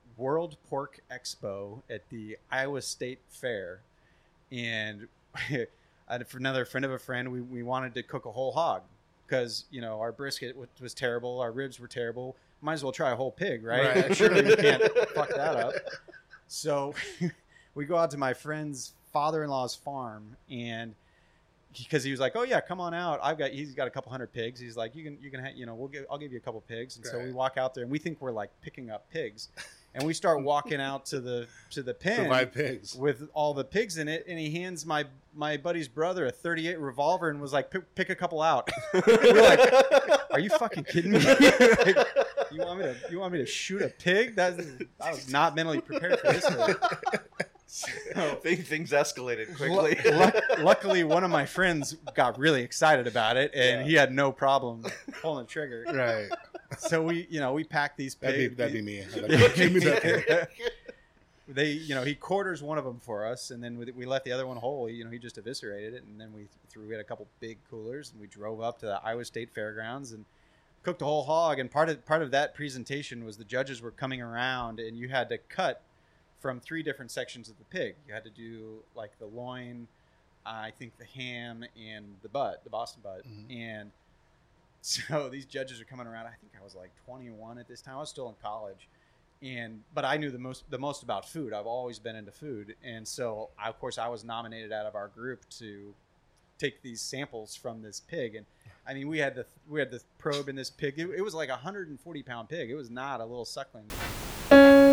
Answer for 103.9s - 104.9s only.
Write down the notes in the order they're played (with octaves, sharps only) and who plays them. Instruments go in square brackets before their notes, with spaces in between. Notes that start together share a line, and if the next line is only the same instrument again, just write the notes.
[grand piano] C#4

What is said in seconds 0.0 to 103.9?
World Pork Expo at the Iowa State Fair, and another friend of a friend, we, we wanted to cook a whole hog because you know our brisket was, was terrible, our ribs were terrible. Might as well try a whole pig, right? Right. Surely we can't fuck that up. So we go out to my friend's father-in-law's farm and because he was like, "Oh yeah, come on out. I've got he's got a couple hundred pigs." He's like, "You can you can ha- you know we'll give I'll give you a couple pigs." And so we walk out there and we think we're like picking up pigs, and we start walking out to the to the pen Survive pigs. with all the pigs in it, and he hands my my buddy's brother a 38 revolver and was like, "Pick, pick a couple out." we're like, "Are you fucking kidding me? Like, you want me to you want me to shoot a pig? That's I was not mentally prepared for this." So, oh. Thing- Things escalated quickly. luck- luckily, one of my friends got really excited about it, and Yeah. he had no problem pulling the trigger. Right. So we, you know, we packed these That'd be, that'd be me. Give me that they, you know, he quarters one of them for us, and then we, we left the other one whole. You know, he just eviscerated it, and then we threw. We had a couple big coolers, and we drove up to the Iowa State Fairgrounds and cooked a whole hog. And part of part of that presentation was the judges were coming around, and you had to cut from three different sections of the pig. You had to do like the loin, I think the ham, and the butt, the Boston butt, Mhm. and so these judges are coming around. I think I was like 21 at this time. I was still in college, and but I knew the most the most about food. I've always been into food, and so I, of course I was nominated out of our group to take these samples from this pig. And I mean, we had the we had the probe in this pig. It, it was like a 140 pound pig. It was not a little suckling.